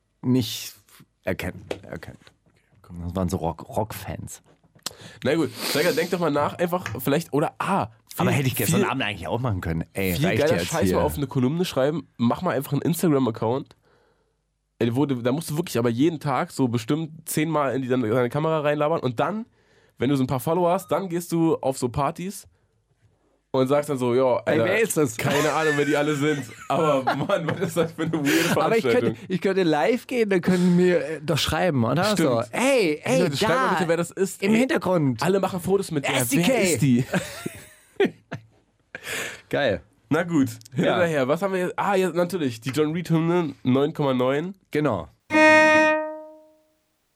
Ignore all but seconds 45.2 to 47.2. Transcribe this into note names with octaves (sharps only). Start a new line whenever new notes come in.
D#4